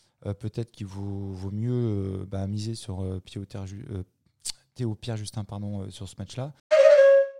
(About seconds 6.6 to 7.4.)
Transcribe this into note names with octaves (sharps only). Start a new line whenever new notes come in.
D#5
C#5
D#5
D5
C#5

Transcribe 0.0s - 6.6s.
Euh, Peut-être qu'il vaut, vaut mieux euh, bah, miser sur euh, euh, Théo Pierre Justin pardon euh, sur ce match-là